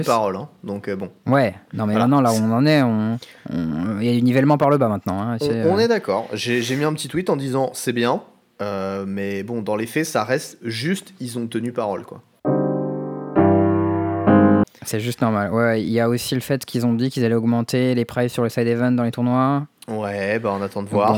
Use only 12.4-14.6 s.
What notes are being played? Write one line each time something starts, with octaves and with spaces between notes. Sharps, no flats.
D3 G3 C4 D#4 F#4
G2 E3 G3
G2 D#3 G#3 C4